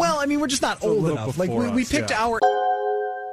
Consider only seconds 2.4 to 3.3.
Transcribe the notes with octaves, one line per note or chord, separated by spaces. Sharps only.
G#4 C5 F#5 G6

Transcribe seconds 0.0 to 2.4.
Well, I mean, we're just not a old enough. Like we, before we picked yeah. our